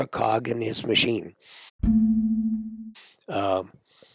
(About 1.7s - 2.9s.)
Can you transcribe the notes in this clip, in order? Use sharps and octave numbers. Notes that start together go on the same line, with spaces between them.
A3 A#3